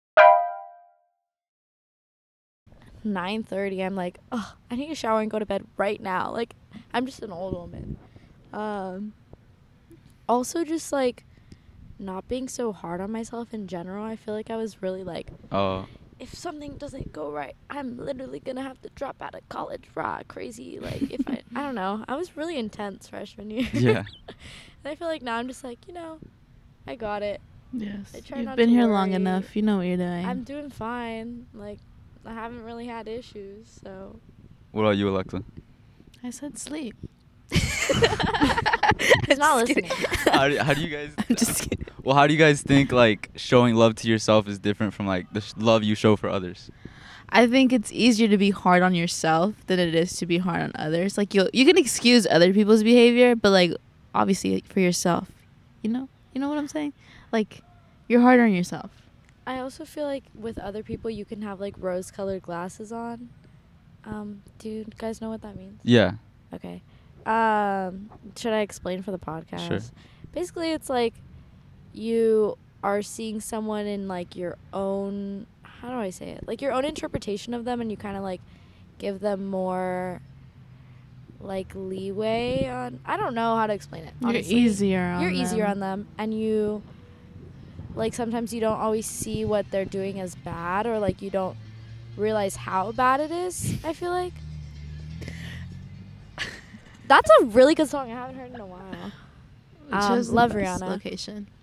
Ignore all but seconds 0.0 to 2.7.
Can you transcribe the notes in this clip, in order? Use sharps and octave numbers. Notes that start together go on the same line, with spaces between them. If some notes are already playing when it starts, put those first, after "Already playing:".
D#5 F5 G5 B5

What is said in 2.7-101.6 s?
9:30, I'm like, oh, I need to shower and go to bed right now. Like, I'm just an old woman. Um. Also, just like not being so hard on myself in general. I feel like I was really like, Oh, if something doesn't go right, I'm literally gonna have to drop out of college. Raw, crazy. Like, if I, I don't know. I was really intense freshman year. Yeah. and I feel like now I'm just like, you know, I got it. Yes, I try you've not been to here long enough. You know what you're doing. I'm doing fine. Like, I haven't really had issues, so. what about you, Alexa? I said sleep. He's not Just kidding. listening. How do, how do you guys? I'm just kidding. Well, how do you guys think like showing love to yourself is different from like the sh- love you show for others? I think it's easier to be hard on yourself than it is to be hard on others. Like you, you can excuse other people's behavior, but like obviously for yourself, you know, you know what I'm saying? Like you're hard on yourself. I also feel like with other people, you can have like rose colored glasses on. Um, do you guys know what that means? Yeah. Okay. Um, should I explain for the podcast? Sure. Basically, it's like you are seeing someone in like your own how do I say it? Like your own interpretation of them and you kind of like give them more like leeway on I don't know how to explain it. honestly. You're easier on You're easier on them and you like sometimes you don't always see what they're doing as bad or like you don't realize how bad it is, I feel like. That's a really good song. I haven't heard in a while. Um, love Rihanna. Location.